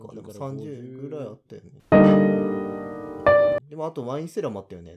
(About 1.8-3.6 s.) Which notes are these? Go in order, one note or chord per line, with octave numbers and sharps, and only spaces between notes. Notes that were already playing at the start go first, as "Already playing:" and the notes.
D3 G3 A#3 D#4 D#5
D5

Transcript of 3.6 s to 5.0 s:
でもあとワインセラーもあったよね。